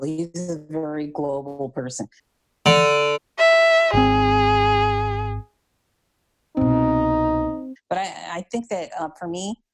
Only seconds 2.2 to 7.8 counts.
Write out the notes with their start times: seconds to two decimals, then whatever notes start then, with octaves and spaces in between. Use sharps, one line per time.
2.66 D3
3.39 E5
3.93 G#1 C4 G#4
6.57 C2 B2 C4 D#4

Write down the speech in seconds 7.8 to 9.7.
But I I think that uh, for me,